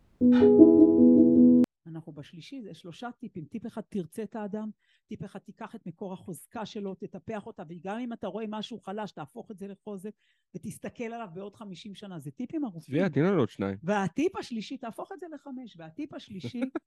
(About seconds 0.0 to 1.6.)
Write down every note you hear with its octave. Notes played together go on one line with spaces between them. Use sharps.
B3
G#4
E4
E4
B3
E4
B3